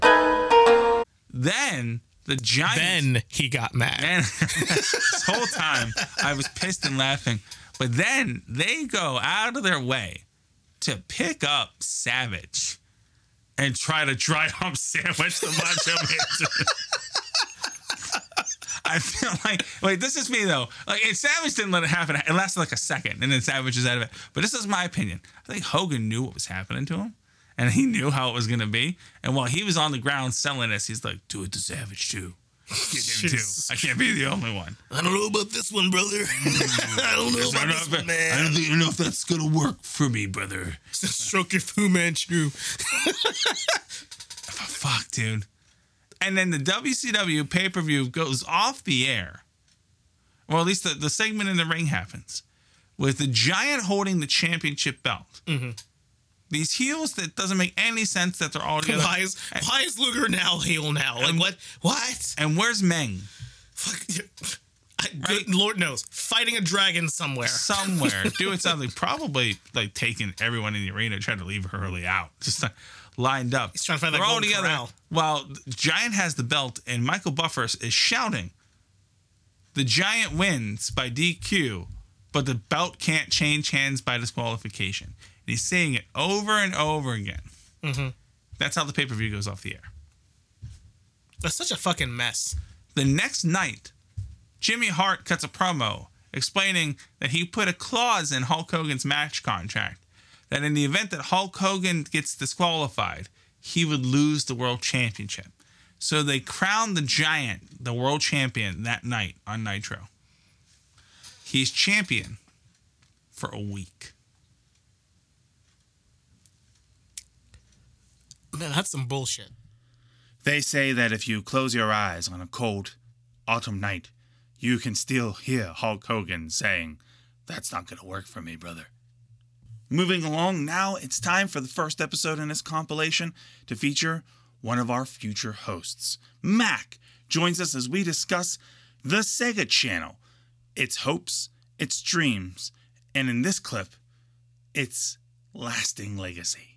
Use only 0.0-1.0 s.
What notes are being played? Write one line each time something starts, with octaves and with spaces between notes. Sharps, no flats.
A3 D#4 B4 G#5
F4 A#4
A#3 C4 F4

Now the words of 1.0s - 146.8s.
Then the giant. then he got mad. And this whole time I was pissed and laughing. But then they go out of their way to pick up Savage and try to dry hump sandwich the macho man. I feel like wait, this is me though. Like Savage didn't let it happen. It lasted like a second, and then Savage is out of it. But this is my opinion. I think Hogan knew what was happening to him, and he knew how it was gonna be. And while he was on the ground selling this, he's like, "Do it to Savage too." Get him too. I can't be the only one. I don't know about this one, brother. I don't know about this one, I don't even know if that's gonna work for me, brother. Stroke your Fu Manchu. Oh, fuck, dude. And then the WCW pay per view goes off the air. Or at least the, the segment in the ring happens with the giant holding the championship belt. Mm-hmm. These heels that doesn't make any sense that they're all together. Why is why is Luger now heel now? Like what? What? And where's Meng? Fuck. I, good Lord knows, fighting a dragon somewhere. Somewhere doing something, probably like taking everyone in the arena, trying to leave Hurley out, just like, lined up. He's trying to find that They're all together. corral. While Giant has the belt and Michael Buffer is shouting, "The Giant wins by DQ, but the belt can't change hands by disqualification." He's saying it over and over again. Mm-hmm. That's how the pay per view goes off the air. That's such a fucking mess. The next night, Jimmy Hart cuts a promo explaining that he put a clause in Hulk Hogan's match contract that in the event that Hulk Hogan gets disqualified, he would lose the world championship. So they crowned the Giant the world champion that night on Nitro. He's champion for a week. That's some bullshit. They say that if you close your eyes on a cold autumn night, you can still hear Hulk Hogan saying, That's not going to work for me, brother. Moving along, now it's time for the first episode in this compilation to feature one of our future hosts. Mac joins us as we discuss the Sega Channel, its hopes, its dreams, and in this clip, its lasting legacy.